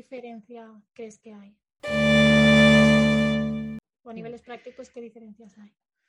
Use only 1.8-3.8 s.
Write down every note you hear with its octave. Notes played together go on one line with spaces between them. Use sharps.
D2 D5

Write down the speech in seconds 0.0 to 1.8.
diferencia crees que hay?